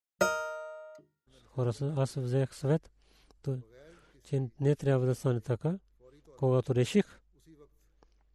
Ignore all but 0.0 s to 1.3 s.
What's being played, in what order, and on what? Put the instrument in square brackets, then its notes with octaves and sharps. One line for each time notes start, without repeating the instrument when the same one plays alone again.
[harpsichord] A#4 [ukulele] D#5